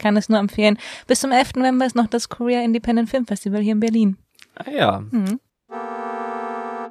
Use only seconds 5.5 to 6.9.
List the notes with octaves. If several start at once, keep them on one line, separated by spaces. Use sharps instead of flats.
A#3 B3 G4 A4